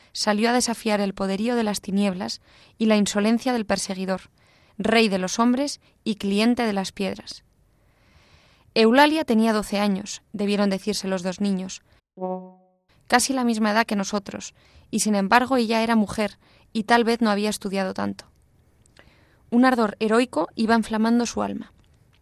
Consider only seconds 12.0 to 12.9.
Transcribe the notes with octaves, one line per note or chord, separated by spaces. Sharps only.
F#3